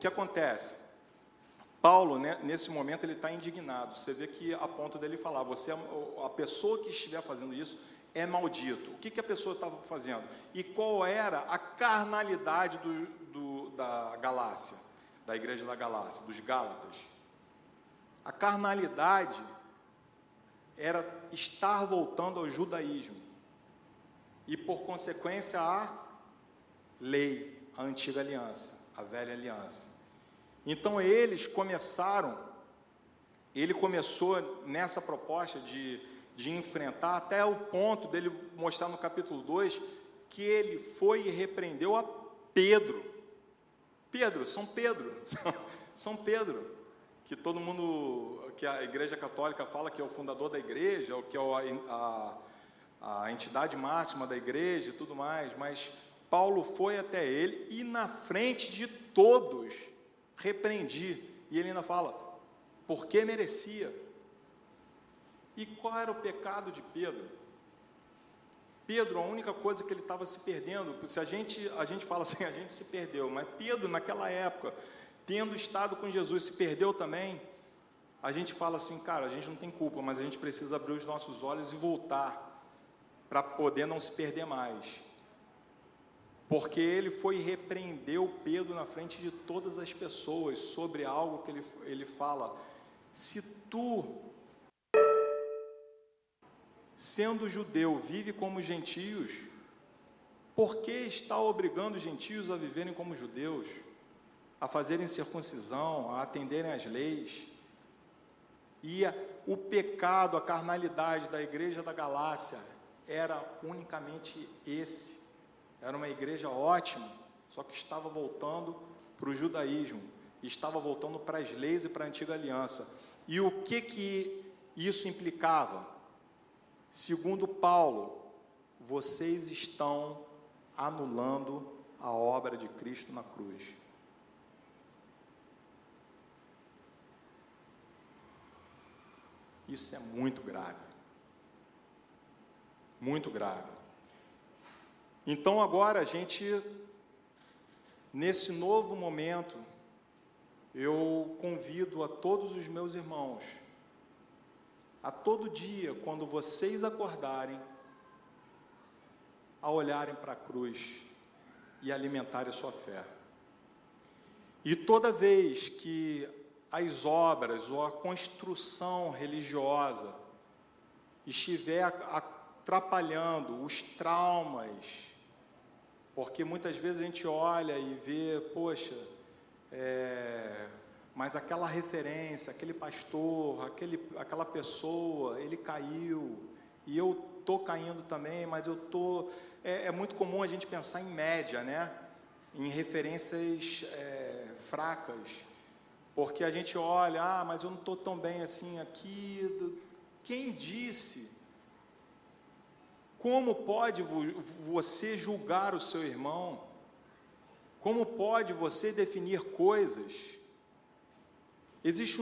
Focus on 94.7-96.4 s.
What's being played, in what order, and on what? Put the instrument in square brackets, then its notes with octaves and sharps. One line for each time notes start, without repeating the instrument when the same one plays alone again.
[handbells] A4 D5